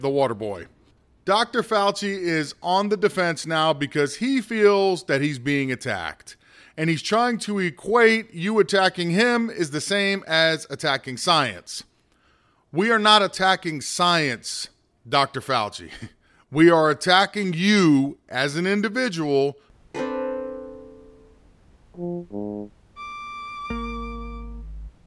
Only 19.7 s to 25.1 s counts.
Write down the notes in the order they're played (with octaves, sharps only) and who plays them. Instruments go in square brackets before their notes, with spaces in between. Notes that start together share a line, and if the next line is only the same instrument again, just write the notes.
[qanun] C4 D4 A4 B4
[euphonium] F3
G#2
[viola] D6
[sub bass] G#1 [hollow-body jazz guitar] A#3